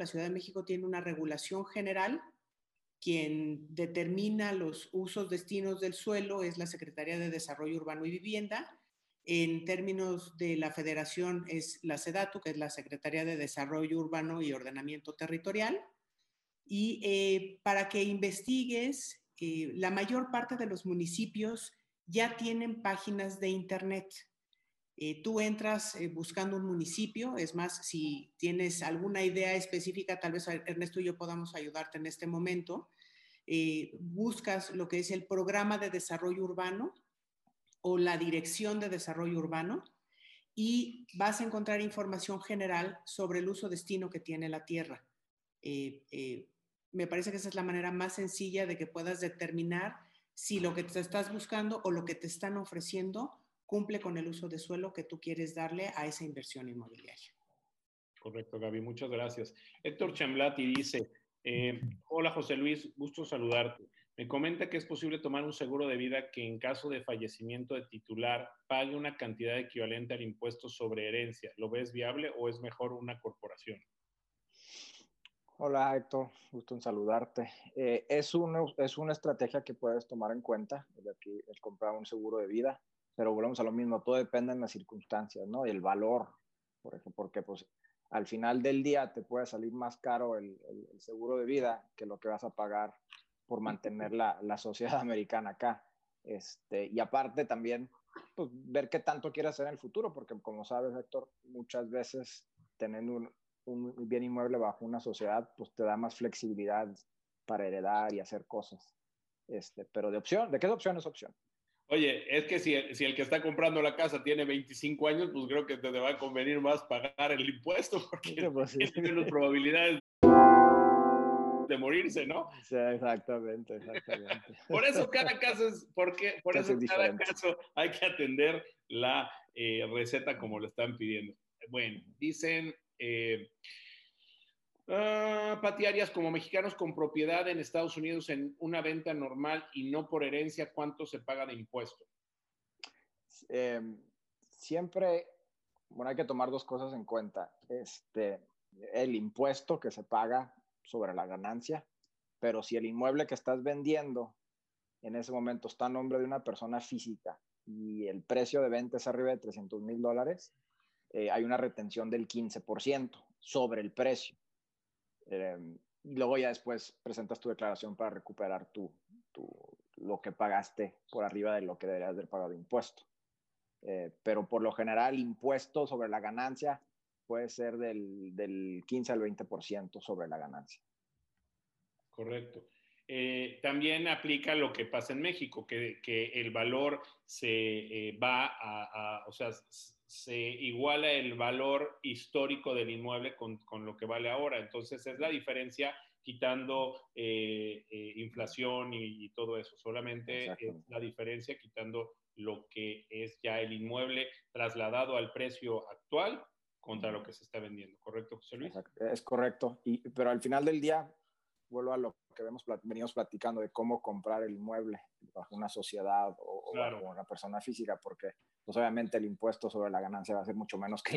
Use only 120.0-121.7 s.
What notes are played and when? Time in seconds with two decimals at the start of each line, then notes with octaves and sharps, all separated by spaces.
120.23 B3 C4 E4 F4 G4 B4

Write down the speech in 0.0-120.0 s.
Ciudad de México tiene una regulación general quien determina los usos destinos del suelo es la Secretaría de Desarrollo Urbano y Vivienda. En términos de la federación es la SEDATU, que es la Secretaría de Desarrollo Urbano y Ordenamiento Territorial. Y eh, para que investigues, eh, la mayor parte de los municipios ya tienen páginas de Internet. Eh, tú entras buscando un municipio, es más, si tienes alguna idea específica, tal vez Ernesto y yo podamos ayudarte en este momento. buscas lo que es el programa de desarrollo urbano o la dirección de desarrollo urbano y vas a encontrar información general sobre el uso destino que tiene la tierra me parece que esa es la manera más sencilla de que puedas determinar si lo que te estás buscando o lo que te están ofreciendo cumple con el uso de suelo que tú quieres darle a esa inversión inmobiliaria. Correcto, Gaby, muchas gracias. Héctor Chamblati dice, eh, hola José Luis, gusto saludarte. Me comenta que es posible tomar un seguro de vida que en caso de fallecimiento de titular pague una cantidad equivalente al impuesto sobre herencia. ¿Lo ves viable o es mejor una corporación? Hola Héctor, gusto en saludarte. Eh, es, una, es una estrategia que puedes tomar en cuenta, el, el comprar un seguro de vida, pero volvemos a lo mismo, todo depende de las circunstancias, ¿no? Y el valor, por ejemplo, porque pues al final del día te puede salir más caro el, seguro de vida que lo que vas a pagar por mantener la, la sociedad americana acá. Este, y aparte también, pues, ver qué tanto quieres hacer en el futuro, porque como sabes, Héctor, muchas veces teniendo un, un bien inmueble bajo una sociedad, pues te da más flexibilidad para heredar y hacer cosas. Este, pero de opción, ¿de qué opción es opción? Oye, es que si, si, el que está comprando la casa tiene 25 años, pues creo que te va a convenir más pagar el impuesto porque pues tiene menos probabilidades